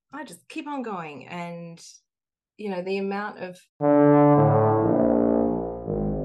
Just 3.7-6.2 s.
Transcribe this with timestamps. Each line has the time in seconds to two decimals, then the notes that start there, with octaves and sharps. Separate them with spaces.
3.81 D3
4.37 A2
4.82 A#1
5.86 G#1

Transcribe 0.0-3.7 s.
I just keep on going. And, you know, the amount of